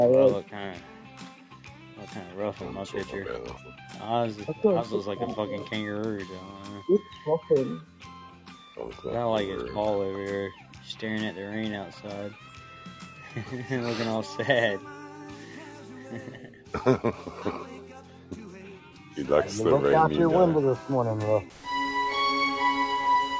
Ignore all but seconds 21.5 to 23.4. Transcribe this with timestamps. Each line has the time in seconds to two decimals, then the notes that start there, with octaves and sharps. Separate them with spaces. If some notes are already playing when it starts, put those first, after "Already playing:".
21.64 C#4 G#4 B5
22.11 C#6
22.58 B5
23.03 B5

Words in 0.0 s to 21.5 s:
I eh? kind of, look kind of rough in my Talking picture. about I was, I was like a fucking kangaroo. John. It's popping. I like it's Paul over here staring at the rain outside, looking all sad. He likes You the looked out your window this morning, Ruff.